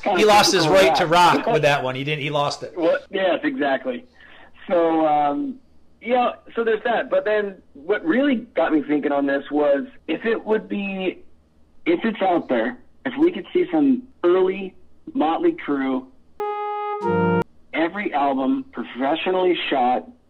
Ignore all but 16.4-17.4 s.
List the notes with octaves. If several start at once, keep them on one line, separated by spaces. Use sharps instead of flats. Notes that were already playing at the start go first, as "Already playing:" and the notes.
Already playing: G#4
G2 F3 A#4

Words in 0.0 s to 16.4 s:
He lost his right to rock with that one. He didn't. He lost it. Well, yes, exactly. So, um, yeah, so there's that. But then what really got me thinking on this was if it would be, if it's out there, if we could see some early Motley Crue,